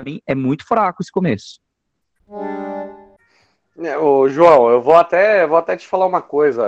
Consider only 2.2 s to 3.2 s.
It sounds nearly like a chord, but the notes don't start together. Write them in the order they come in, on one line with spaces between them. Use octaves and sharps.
G#3 G3 D4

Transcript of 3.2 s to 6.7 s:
É, ô, João, eu vou até, vou até te falar uma coisa.